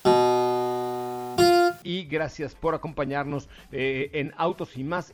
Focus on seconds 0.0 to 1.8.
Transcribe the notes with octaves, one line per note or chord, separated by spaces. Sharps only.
B2
F4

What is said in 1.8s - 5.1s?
y gracias por acompañarnos eh, en Autos y más,